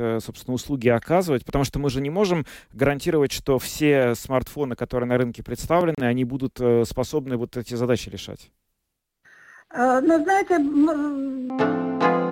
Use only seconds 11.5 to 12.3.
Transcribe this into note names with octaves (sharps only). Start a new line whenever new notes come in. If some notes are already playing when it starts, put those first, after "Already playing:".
Already playing: C4
A2 F3 A3 D4
F3 G#3 B3 F4 G#4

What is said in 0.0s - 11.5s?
собственно, услуги оказывать, потому что мы же не можем гарантировать, что все смартфоны, которые на рынке представлены, они будут способны вот эти задачи решать. Ну, знаете,